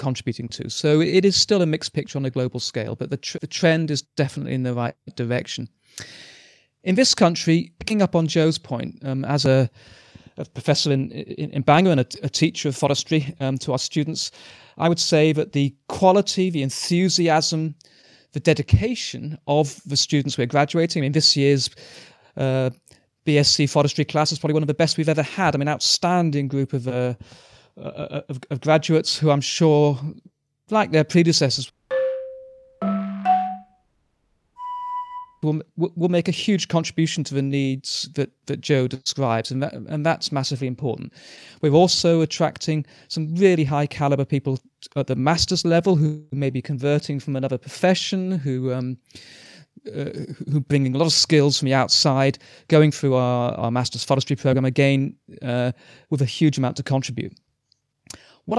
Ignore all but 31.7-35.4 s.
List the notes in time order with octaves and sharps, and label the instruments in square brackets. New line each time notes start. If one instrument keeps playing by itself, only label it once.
[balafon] C5
G3
F#5
[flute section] B5